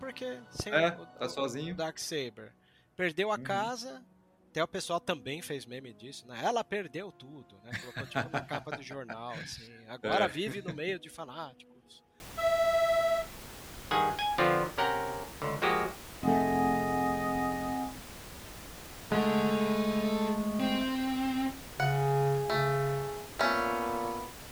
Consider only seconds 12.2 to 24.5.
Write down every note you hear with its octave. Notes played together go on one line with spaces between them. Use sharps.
E5
G2 D#3 G#4 F#5 G#5
G#5
D3 F3 B3 C4 F4 D5
C3 C#4 A#4 F#5 G5
C#2 D3
F3 G#3 A#3 F#4 G4 D#5
F1 A3 C4 G#4 D#5 F#5 G#5
G#3 A3 A4 F#5
C4
C#3 G#4 F#5
C#3 A3
A#2 A3 B3 C#4